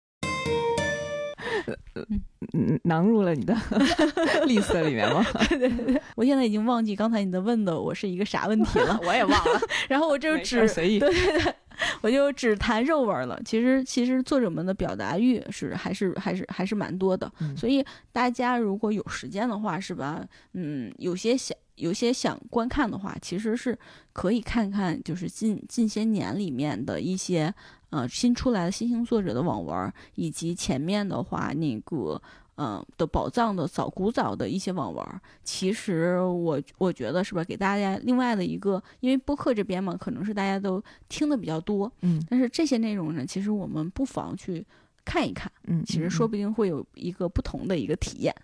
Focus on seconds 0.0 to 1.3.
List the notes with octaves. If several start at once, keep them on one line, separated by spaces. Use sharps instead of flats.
C5
A#4
D5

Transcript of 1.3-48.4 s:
呃嗯嗯，囊入了你的 list 里面吗？我现在已经忘记刚才你的问的我是一个啥问题了，我也忘了，然后我就只随意。对对对，我就只谈肉味了。其实其实作者们的表达欲是还是还是还是蛮多的，嗯所以大家如果有时间的话，是吧？嗯，有些想有些想观看的话，其实是可以看看，就是近近些年里面的一些呃新出来的新兴作者的网文儿，以及前面的话那个。嗯的宝藏的早古早的一些网文儿，其实我我觉得是吧，给大家另外的一个，因为播客这边嘛，可能是大家都听的比较多，嗯但是这些内容呢，其实我们不妨去看一看，嗯，其实说不定会有一个不同的一个体验。